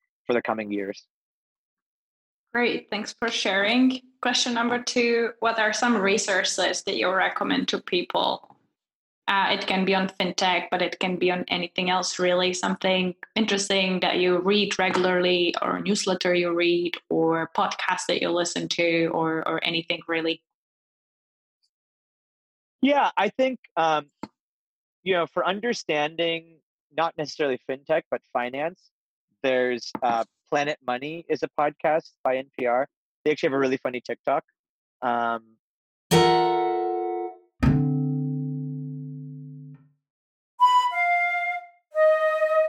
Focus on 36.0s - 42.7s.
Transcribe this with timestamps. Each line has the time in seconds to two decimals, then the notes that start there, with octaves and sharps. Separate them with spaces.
36.11 F4 A4 A#4 E5 F#5
37.63 D3 C4
40.60 B5
40.93 F5
41.93 D#5